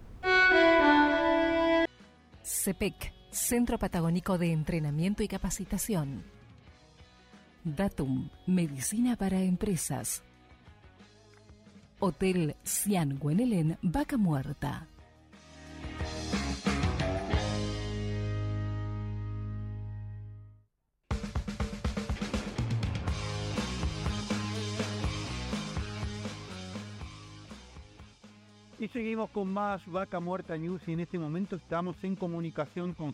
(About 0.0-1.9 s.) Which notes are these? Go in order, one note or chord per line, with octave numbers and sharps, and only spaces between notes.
F#4
E4
D4
E4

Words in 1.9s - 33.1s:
CEPEC, Centro Patagónico de Entrenamiento y Capacitación. Datum, Medicina para Empresas. Hotel Cian Guenelén, Vaca Muerta. Y seguimos con más Vaca Muerta News y en este momento estamos en comunicación con